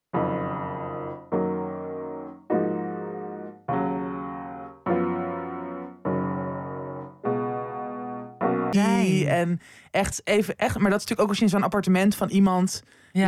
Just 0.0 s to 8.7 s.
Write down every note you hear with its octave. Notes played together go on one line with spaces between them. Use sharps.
F#1 F2 D#3
F#2 D#3 F#3 A#3
G#2 F3 A#3 D#4 F#4
D#2 C#3 F#3
F#2 F3 B3 F4
F#1 F#2 D#3
C#2 B2 G#3
B1 B2 A#3 C#4 F#4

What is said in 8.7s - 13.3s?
zijn. En echt even, echt, maar dat is natuurlijk ook als je in zo'n appartement van iemand ja.